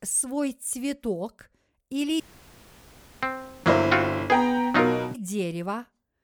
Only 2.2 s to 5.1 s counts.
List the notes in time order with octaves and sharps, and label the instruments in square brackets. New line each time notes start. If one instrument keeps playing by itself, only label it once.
[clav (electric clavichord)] C4
[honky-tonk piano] G1 E4 C5 [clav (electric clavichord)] F#3 A#3
[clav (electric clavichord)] C4 F4 F#4
[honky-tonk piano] B3 G5 A#5 [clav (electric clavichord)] G#4
[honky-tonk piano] B2 A#4 [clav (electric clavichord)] F#3 D#4 F4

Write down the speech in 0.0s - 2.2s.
свой цветок или